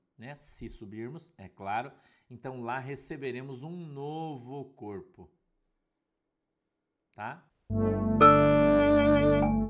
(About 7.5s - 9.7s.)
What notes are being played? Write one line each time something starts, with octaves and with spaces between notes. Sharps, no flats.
G1 A3
D4 A4 E6
G#5